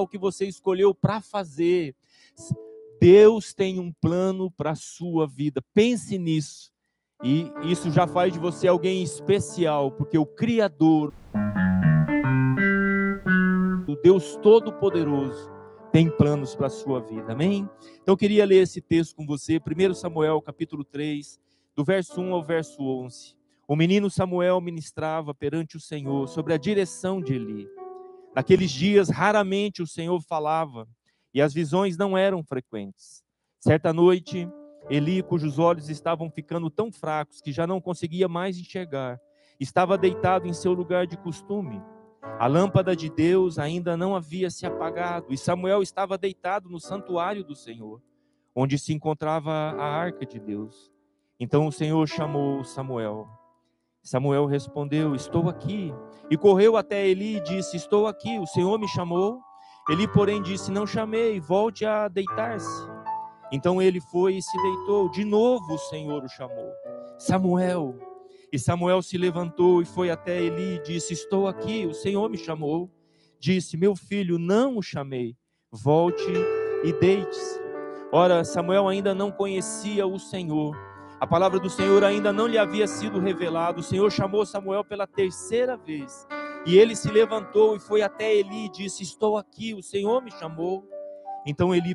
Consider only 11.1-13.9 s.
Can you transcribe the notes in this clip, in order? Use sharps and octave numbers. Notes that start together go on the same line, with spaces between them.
G#2
F#2
D#2
D4
C3
G3
F#3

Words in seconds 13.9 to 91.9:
o Deus Todo-Poderoso, tem planos para a sua vida. Amém? Então eu queria ler esse texto com você, 1 Samuel, capítulo 3, do verso 1 ao verso 11. O menino Samuel ministrava perante o Senhor sobre a direção de Eli. Naqueles dias, raramente o Senhor falava, e as visões não eram frequentes. Certa noite, Eli, cujos olhos estavam ficando tão fracos que já não conseguia mais enxergar, estava deitado em seu lugar de costume. A lâmpada de Deus ainda não havia se apagado e Samuel estava deitado no santuário do Senhor, onde se encontrava a arca de Deus. Então o Senhor chamou Samuel. Samuel respondeu: Estou aqui. E correu até Eli e disse: Estou aqui, o Senhor me chamou. Eli, porém, disse: Não chamei, volte a deitar-se. Então ele foi e se deitou. De novo o Senhor o chamou: Samuel. E Samuel se levantou e foi até Eli e disse: Estou aqui, o Senhor me chamou. Disse: Meu filho, não o chamei, volte e deite-se. Ora, Samuel ainda não conhecia o Senhor, a palavra do Senhor ainda não lhe havia sido revelada. O Senhor chamou Samuel pela terceira vez. E ele se levantou e foi até Eli e disse: Estou aqui, o Senhor me chamou. Então Eli